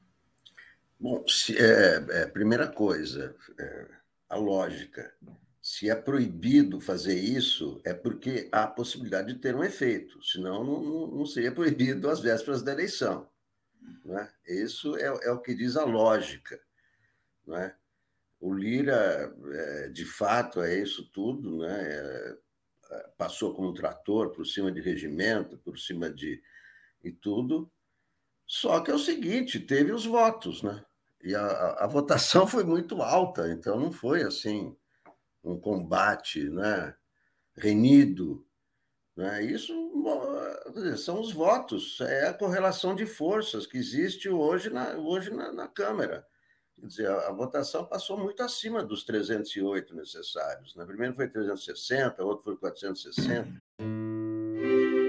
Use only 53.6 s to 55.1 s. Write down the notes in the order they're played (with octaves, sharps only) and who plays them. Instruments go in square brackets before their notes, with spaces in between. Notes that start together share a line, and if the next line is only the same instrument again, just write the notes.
[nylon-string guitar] A2
[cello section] C4 G4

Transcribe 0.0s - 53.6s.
Bom, se, é, é, primeira coisa, é, a lógica. Se é proibido fazer isso, é porque há a possibilidade de ter um efeito, senão não, não seria proibido às vésperas da eleição. Né? Isso é, é, o que diz a lógica. Né? O Lira, é, de fato, é isso tudo, né? Passou como um trator por cima de regimento, por cima de. e tudo. Só que é o seguinte: teve os votos, né? E a, a, votação foi muito alta, então não foi assim um combate né, renido. Né? Isso são os votos, é a correlação de forças que existe hoje na, hoje na, na Câmara. Quer dizer, a, a, votação passou muito acima dos 308 necessários. Né? Primeiro foi 360, outro foi 460.